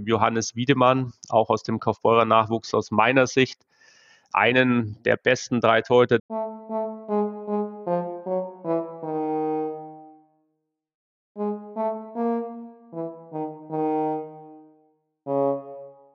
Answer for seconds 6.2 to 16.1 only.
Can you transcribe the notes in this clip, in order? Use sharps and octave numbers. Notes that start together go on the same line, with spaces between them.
A3
A3
G#3
G#3
F3
F#3
E3
D#3
G#3
A3
A#3
E3
D#3
D#3
C#3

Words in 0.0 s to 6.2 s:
dem Johannes Wiedemann, auch aus dem Kaufbeurer Nachwuchs aus meiner Sicht, einen der besten drei Torhüter